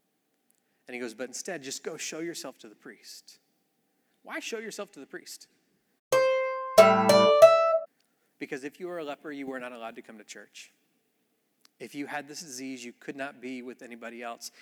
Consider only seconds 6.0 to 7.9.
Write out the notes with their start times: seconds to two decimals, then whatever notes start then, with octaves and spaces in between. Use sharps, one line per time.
6.12 C5
6.78 A2 G3 E5
7.09 D5
7.42 E5